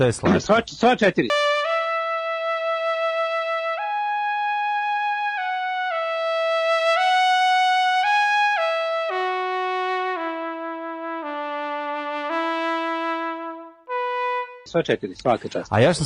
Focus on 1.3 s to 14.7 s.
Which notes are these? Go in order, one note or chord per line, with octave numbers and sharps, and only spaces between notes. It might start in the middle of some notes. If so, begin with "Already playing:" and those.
Already playing: D5
E5
G#5
F#5
E5
F#5
G#5
E5
F#4
E4
D4
E4
B4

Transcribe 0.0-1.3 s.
je slatko. Sva, sva četiri,